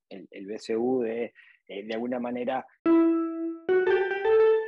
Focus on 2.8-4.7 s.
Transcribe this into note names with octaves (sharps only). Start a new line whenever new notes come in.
E4
F#4
A4
G4
G4
A4
A4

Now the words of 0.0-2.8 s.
el, el BCU de, eh, de alguna manera,